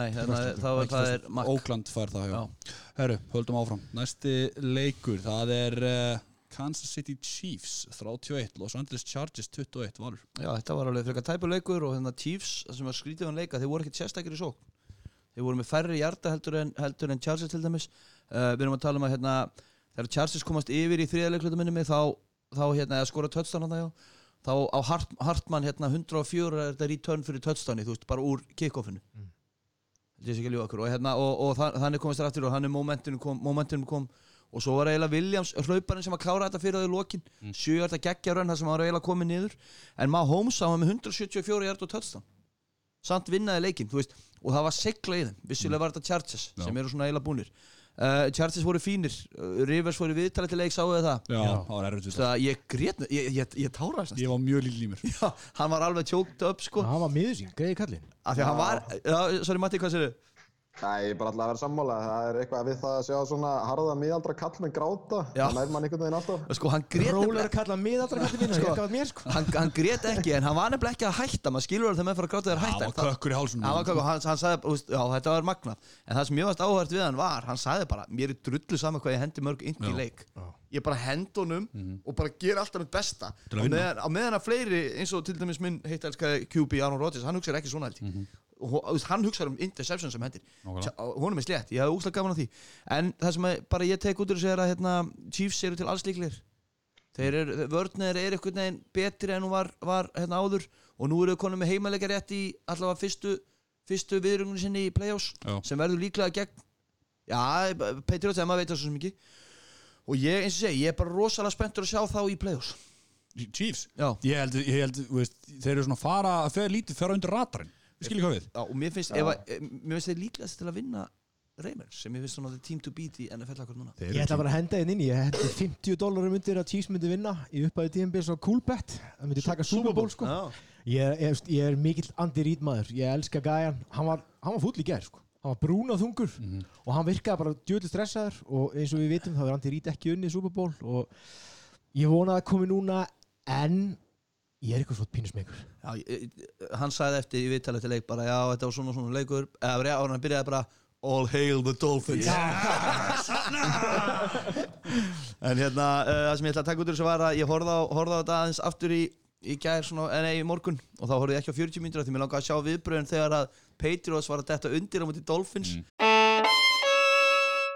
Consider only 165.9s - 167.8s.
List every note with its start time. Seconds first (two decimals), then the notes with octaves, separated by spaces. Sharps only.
166.00 A3
166.47 C6
166.85 C#5 E6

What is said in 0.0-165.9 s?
Nei, Ekki hérna, það Ekki það er fær það. Herru, höldum áfram. Næsti leikur, það er uh, Kansas City Chiefs 31, Los Angeles Chargers 21 valur. Já, þetta var alveg frekar tæpur leikur og hérna Chiefs, það sem var skrítið hann leika, þeir voru ekkert sérstakir í sókn. Þeir voru með færri hjarta heldur en, heldur en Chargers til dæmis. Uh, við erum að tala um að hérna þegar Chargers komast yfir í þriðaleiklutu minni mig þá, þá hérna, skora touchdown hann já, þá á Hart, Hartmann hérna 104 er þetta return fyrir touchdowni þú veist, bara úr kickoffinu. Mm. og, hérna, og, og þann, þannig komast þér aftur og hann er momentunum kom, momentunum kom. Og svo var eiginlega Williams hlauparinn sem að klára þetta fyrir það í lokin. Mm. sjöjarta geggja raun þar sem hann var eiginlega komið niður. En Mahomes á hann með 174 hjart og touchdown. Samt vinnaði leikinn, þú veist. Og það var segla í þeim, vissilega var þetta Chargers Já. sem eru svona eiginlega búnir uh, Chargers voru fínir, uh, Rivers voru viðtalið til leik sáuðu það, Já, það var erfitt það ég grét ég, ég, ég tára þess Ég var mjög líl í mér. Já, hann var alveg choked up sko. Hann var miður sín, greiði kallinn. Af því að hann var, já, sorry Matti, hvað sér Nei, ég er bara alltaf að vera sammála. Það er eitthvað við það að sjá svona harða miðaldra kall með gráta. Já. Það nær mann einhvern veginn alltaf. sko hann grét Rólar að kalla miðaldra kallinn minna, Sko. ég gaf mér sko hann, hann grét ekki en hann var nefnilega ekki að hætta maður skilur það þegar menn fyrir að gráta þeir hætta Það var kökkur í hálsunum. hann, var kökkur, hann, hann sagði, já þetta var magnað en það sem ég varst áhært við hann var hann sagði bara, mér er drullu saman hvað ég hendi mörg inn í Já. leik ég bara hend honum og bara ger alltaf mitt besta á meðan, á meðan að fleiri eins og til dæmis minn heitt elskaði QB Aaron Rodgers hann hugsaði ekki svona held þú veist, hann hugsaði um interception sem hendir Honum er slétt, ég hafði úslega gaman á því. En það sem að, bara ég tek út úr þessu er að hérna, Chiefs eru til alls líklegir. Þeir eru, vörnir er einhvern veginn betri en hún var, var hérna áður. Og nú eru þau konum með heimalega rétt í allavega fyrstu, fyrstu viðrungunni sinni í play-offs sem verður líklega gegn já, Patriots, ef maður veit það svo ekki. Og ég, eins og segi, ég er bara rosalega spenntur að sjá þá í play-offs. Chiefs? Já. Ég held, ég held veist, þeir eru svona fara fyrir lítið fara undir ratarinn Við skiljum hvað við. Já, og mér finnst, ef, að- eh, mér finnst þeir líklegast til að vinna Reymers, sem ég finnst svona the team to beat í NFL akkur núna. Ég ætla bara að henda einn inn í, ég hendi 50 dólarum undir að Chiefs myndi vinna í upphæðu DMB svo cool bet, það myndi taka Super Bowl sko. Já. ég, ég, ég er mikill Andy Reid maður, ég elska gæjan. Hann var, hann var fúll í gær sko. Hann var brún og þungur. Og hann virkaði bara djöðli stressaður. Og eins og við vitum þá er Andy Reid ekki unnið Super Bowl. Og ég vona að það komi núna en ég er eitthvað svo pínusmeikur Já, ég- ég- hann sagði eftir í viðtalið til leik bara já, þetta var svona svona leikur. Eða og hann byrjaði bara All hail the Dolphins. En hérna uh, það sem ég ætla að taka út úr þessu var að ég horfði á, horfði á þetta aðeins aftur í í gær svona, en nei, í morgun. Og þá horfði ég ekki á 40 mínútur af því mér langaði að sjá viðbröðin þegar að Patriots var að detta undir á múti Dolphins